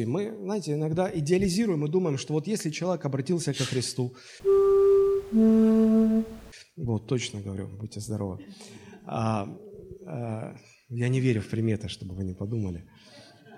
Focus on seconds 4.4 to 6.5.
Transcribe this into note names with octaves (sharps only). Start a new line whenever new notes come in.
G4
A3